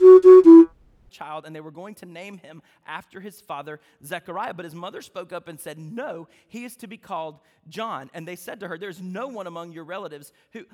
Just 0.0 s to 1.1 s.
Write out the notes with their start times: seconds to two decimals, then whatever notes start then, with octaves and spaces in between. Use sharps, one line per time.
0.01 F#4
0.24 F#4
0.45 E4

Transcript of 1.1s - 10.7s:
child and they were going to name him after his father, Zechariah. But his mother spoke up and said, No, he is to be called John. And they said to her, There's no one among your relatives who,